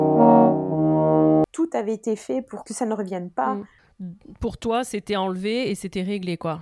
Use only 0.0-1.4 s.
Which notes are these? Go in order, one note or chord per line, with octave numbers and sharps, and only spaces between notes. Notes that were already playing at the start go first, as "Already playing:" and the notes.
Already playing: F#2 D#3
F#3 A#3
D#2 D#3